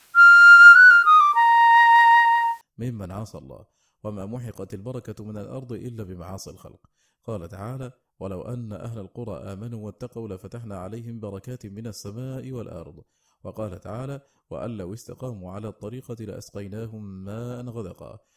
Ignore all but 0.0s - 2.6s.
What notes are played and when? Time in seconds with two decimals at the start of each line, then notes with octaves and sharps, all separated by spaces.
0.16 F6
0.75 F#6
0.91 F6
1.05 D#6
1.20 D6
1.35 A#5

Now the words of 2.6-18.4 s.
ممن عصى الله. وما محقت البركة من الأرض إلا بمعاصي الخلق. قال تعالى ولو أن أهل القرى آمنوا واتقوا لفتحنا عليهم بركات من السماء والأرض وقال تعالى وأن لو استقاموا على الطريقة لأسقيناهم ماء غدقا